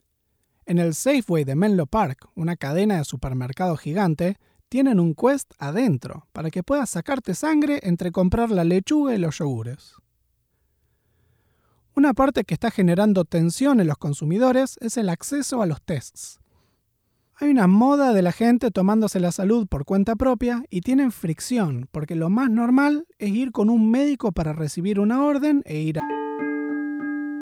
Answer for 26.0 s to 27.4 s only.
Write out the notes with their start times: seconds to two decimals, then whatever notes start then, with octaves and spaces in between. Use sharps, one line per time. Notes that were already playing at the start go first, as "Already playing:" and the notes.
Already playing: D4 A5
26.10 A4
26.39 D4
26.69 D4
27.00 D4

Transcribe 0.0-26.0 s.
En el Safeway de Menlo Park, una cadena de supermercados gigante, tienen un quest adentro para que puedas sacarte sangre entre comprar la lechuga y los yogures. Una parte que está generando tensión en los consumidores es el acceso a los tests. Hay una moda de la gente tomándose la salud por cuenta propia y tienen fricción porque lo más normal es ir con un médico para recibir una orden e ir